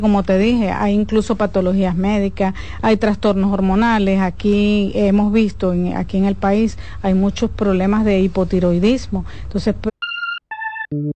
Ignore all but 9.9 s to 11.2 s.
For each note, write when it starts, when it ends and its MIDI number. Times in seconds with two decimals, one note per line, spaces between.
10.02 10.38 89
10.51 10.85 81
10.92 11.11 50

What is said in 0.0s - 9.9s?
como te dije, hay incluso patologías médicas, hay trastornos hormonales, aquí hemos visto, en, aquí en el país hay muchos problemas de hipotiroidismo, entonces